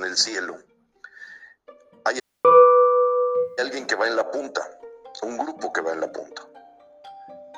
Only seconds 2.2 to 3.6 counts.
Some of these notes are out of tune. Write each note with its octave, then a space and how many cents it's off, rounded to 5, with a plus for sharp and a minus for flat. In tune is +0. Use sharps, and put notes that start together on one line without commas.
B4 +0 D6 +0